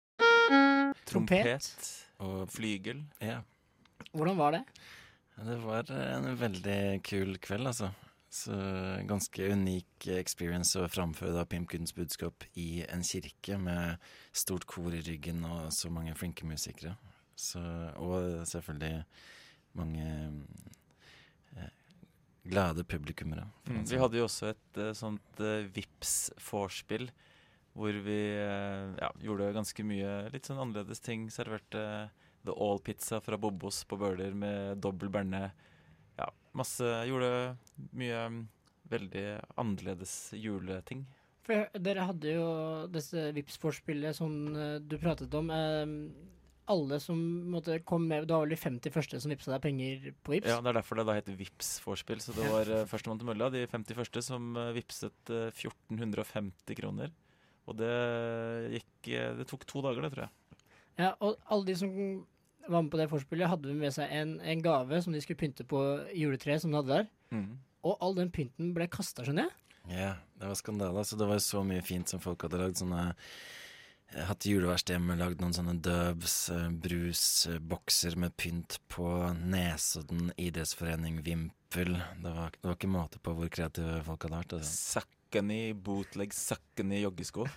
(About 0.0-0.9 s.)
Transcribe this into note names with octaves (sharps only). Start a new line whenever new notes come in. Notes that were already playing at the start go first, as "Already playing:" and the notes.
A#4
C#4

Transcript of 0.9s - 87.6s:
Trompet. Trompet. Og Flygel. ja. Hvordan var det? Det var en veldig kul kveld, altså. Så ganske unik experience å framføre da Gunns budskap i en kirke med stort kor i ryggen og så mange flinke musikere. Så, og selvfølgelig mange eh, glade publikummere. Mm, vi hadde jo også et uh, sånt uh, Vips-vorspiel hvor vi uh, ja, gjorde ganske mye litt sånn annerledes ting. Serverte The All-pizza fra Bobos på Bøler med dobbel berne. Ja, masse Gjorde mye um, veldig annerledes juleting. For dere hadde jo dette Vips-vorspielet som eh, du pratet om. eh, alle som måtte komme med Det var vel de 50 første som vippsa deg penger på Vipps? Ja, Det er derfor det da heter Vips-vorspiel. Så det var uh, førstemann til mølla, de 50 første, som uh, vipset eh, 1450 kroner. Og det gikk eh, Det tok to dager, det, tror jeg. Ja, og alle de som var med på det vorspielet, hadde med seg en, en gave som de skulle pynte på juletreet som de hadde der. Mm. Og all den pynten ble kasta, skjønner jeg. Ja, det var skandale. Altså, det var jo så mye fint som folk hadde lagd. Sånne eh, Hatt juleverksted hjemme, lagd noen sånne dubs, brusbokser eh, bokser med pynt på Nesodden idrettsforening Vimpel. Det var, det var ikke måte på hvor kreative folk hadde vært. Altså. Sakkani bootleg, sakkani joggesko.